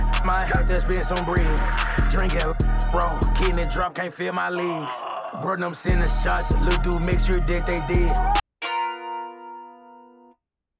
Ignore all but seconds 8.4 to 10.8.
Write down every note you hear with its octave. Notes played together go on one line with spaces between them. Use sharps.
B3 C#4 F4 A#4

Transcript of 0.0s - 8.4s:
My hat that's been some bread. Drinking, bro, getting it drop, can't feel my legs. Bro, them sending shots, little dude, make sure that they did.